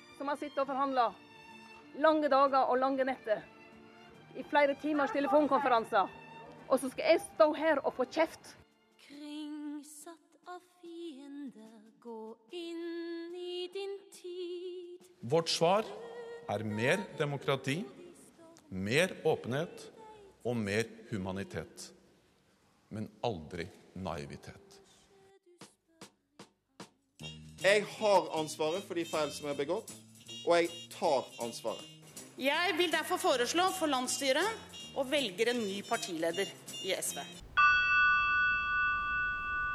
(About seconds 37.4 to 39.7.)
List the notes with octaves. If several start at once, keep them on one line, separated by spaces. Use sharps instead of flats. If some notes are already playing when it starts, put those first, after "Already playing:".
D6 F#6